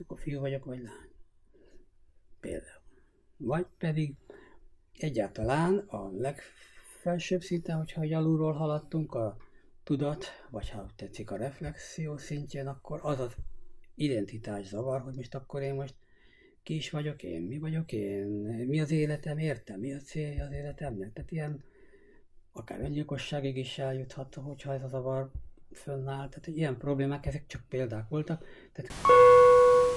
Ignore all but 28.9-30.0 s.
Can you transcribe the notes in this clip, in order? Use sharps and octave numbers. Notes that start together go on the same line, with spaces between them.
B4 C#6